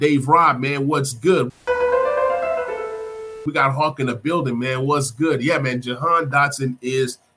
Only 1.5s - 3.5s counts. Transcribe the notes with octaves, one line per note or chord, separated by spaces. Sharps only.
B4
B4
C5
D5
C5
F5
E5
B4
A4